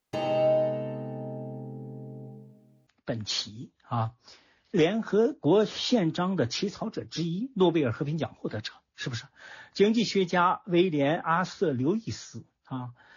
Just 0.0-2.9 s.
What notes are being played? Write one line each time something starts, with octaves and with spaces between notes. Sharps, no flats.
C3 G#3 B3 D#4 A4 A#5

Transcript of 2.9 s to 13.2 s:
本奇啊，联合国宪章的起草者之一，诺贝尔和平奖获得者，是不是？经济学家威廉阿瑟刘易斯啊。